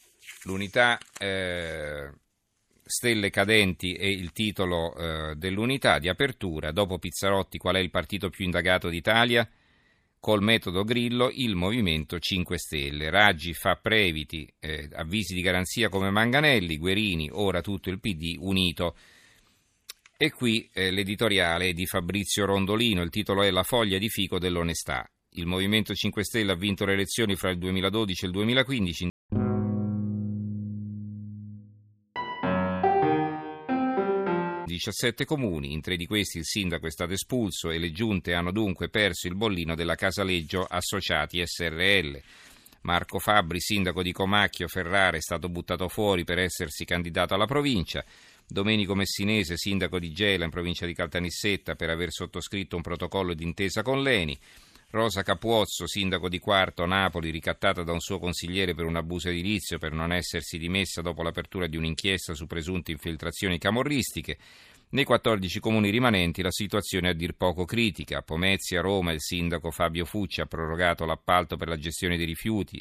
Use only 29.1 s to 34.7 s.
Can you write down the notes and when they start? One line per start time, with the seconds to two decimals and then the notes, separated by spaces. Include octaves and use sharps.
29.32 G#2 B2
32.16 B5
32.43 F#2
32.83 G4
33.02 D#3
33.69 C4
33.97 G3
34.26 F3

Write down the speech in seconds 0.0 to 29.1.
L'unità eh, stelle cadenti è il titolo eh, dell'unità di apertura. Dopo Pizzarotti, qual è il partito più indagato d'Italia? Col metodo Grillo, il Movimento 5 Stelle. Raggi fa previti, eh, avvisi di garanzia come Manganelli, Guerini, ora tutto il PD unito. E qui eh, l'editoriale di Fabrizio Rondolino, il titolo è La foglia di fico dell'onestà. Il Movimento 5 Stelle ha vinto le elezioni fra il 2012 e il 2015 in